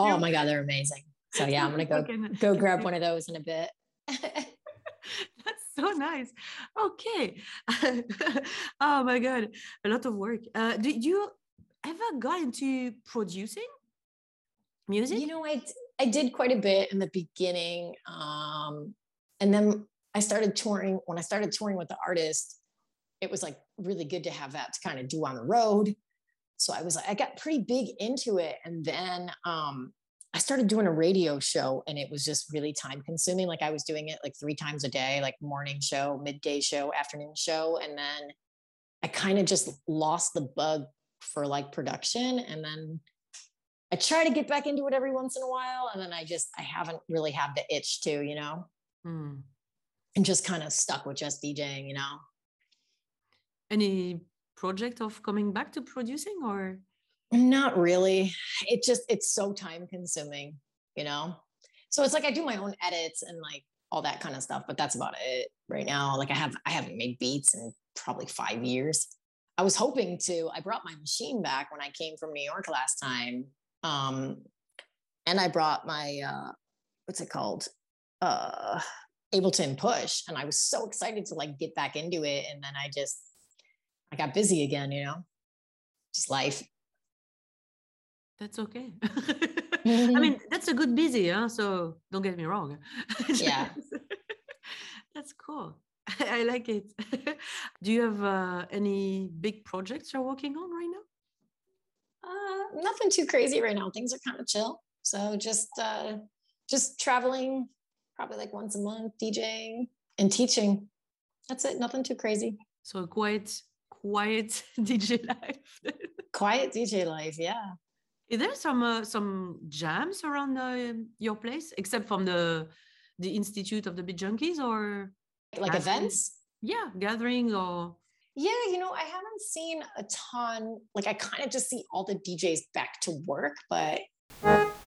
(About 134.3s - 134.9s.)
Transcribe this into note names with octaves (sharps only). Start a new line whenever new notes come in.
D#2 D#3 G#3 G#4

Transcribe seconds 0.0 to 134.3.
Oh my god, they're amazing. So yeah, I'm gonna go go grab one of those in a bit. That's so nice. Okay. oh my god, a lot of work. Uh, did you ever got into producing music? You know, I I did quite a bit in the beginning, um, and then I started touring. When I started touring with the artist, it was like really good to have that to kind of do on the road. So I was like, I got pretty big into it, and then um, I started doing a radio show and it was just really time consuming. Like I was doing it like three times a day, like morning show, midday show, afternoon show. And then I kind of just lost the bug for like production. And then I try to get back into it every once in a while. And then I just, I haven't really had the itch to, you know, mm. and just kind of stuck with just DJing, you know. Any project of coming back to producing or? Not really. It just, it's so time consuming, you know? So it's like I do my own edits and like all that kind of stuff, but that's about it right now. Like I have, I haven't made beats in probably five years. I was hoping to, I brought my machine back when I came from New York last time. Um, and I brought my, uh, what's it called? Uh, Ableton Push. And I was so excited to like get back into it. And then I just, I got busy again, you know, just life that's okay. I mean, that's a good busy, huh? So don't get me wrong. Yeah. that's cool. I like it. Do you have uh, any big projects you're working on right now? Uh, nothing too crazy right now. Things are kind of chill. So just uh, just traveling, probably like once a month, DJing and teaching. That's it. Nothing too crazy. So quite quiet DJ life. quiet DJ life, yeah. Is there some uh, some jams around uh, your place, except from the the Institute of the Beat Junkies, or like events? Yeah, gatherings or. Yeah, you know, I haven't seen a ton. Like, I kind of just see all the DJs back to work, but